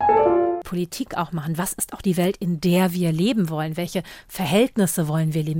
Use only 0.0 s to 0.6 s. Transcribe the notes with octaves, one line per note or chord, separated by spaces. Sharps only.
G#5
A4
D5
F4